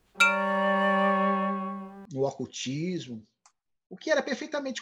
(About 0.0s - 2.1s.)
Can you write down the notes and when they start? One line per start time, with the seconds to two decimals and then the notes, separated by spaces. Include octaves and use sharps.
0.20 G3 C#5 D5 A#5 F6 D7 E7